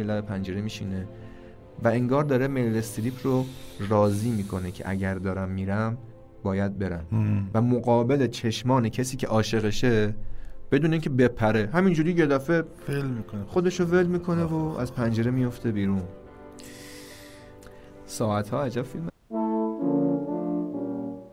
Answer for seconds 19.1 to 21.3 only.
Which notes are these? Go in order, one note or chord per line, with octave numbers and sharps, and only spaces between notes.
A3 E4 A4
D3 F3 A#3 C#4
F3 A3 D4
A#2 G3 A#3 C#4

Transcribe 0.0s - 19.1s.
لب پنجره میشینه. و انگار داره میل استریپ رو راضی می‌کنه که اگر دارم میرم باید برم. مم. و مقابل چشمان کسی که عاشقشه بدون اینکه بپره همینجوری یه دفعه فیل می‌کنه. خودش رو ول می‌کنه و از پنجره میفته بیرون. ساعت ها عجب فیلم